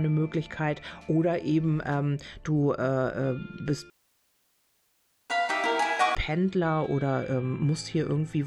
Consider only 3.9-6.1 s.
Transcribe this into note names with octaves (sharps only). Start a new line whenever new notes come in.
B4 F5 B5
D#4 G4 E5
E4 A#4
E4 G#5
D#5 F#5 C#6 D6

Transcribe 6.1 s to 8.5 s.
Pendler oder ähm, musst hier irgendwie